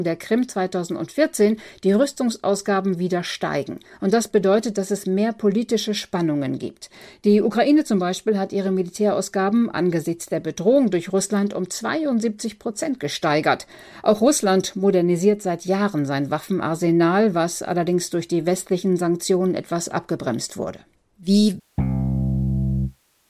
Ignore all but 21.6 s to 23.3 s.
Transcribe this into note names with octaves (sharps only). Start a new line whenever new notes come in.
C2 C3